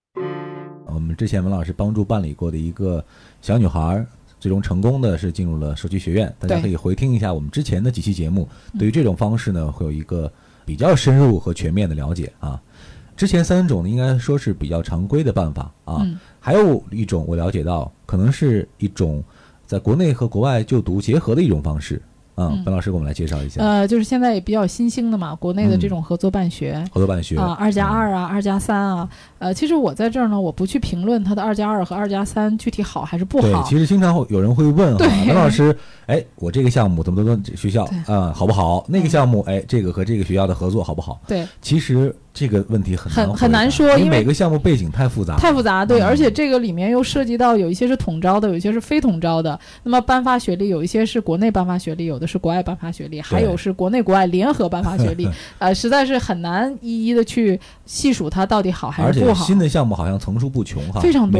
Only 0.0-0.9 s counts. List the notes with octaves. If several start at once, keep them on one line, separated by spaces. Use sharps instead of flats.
D3 F3 F#4